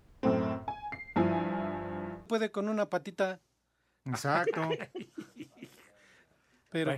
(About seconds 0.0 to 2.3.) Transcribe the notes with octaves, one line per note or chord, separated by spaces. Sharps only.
F#2 A2 C4
G#5
C7
G2 F3 E4 E5 G#5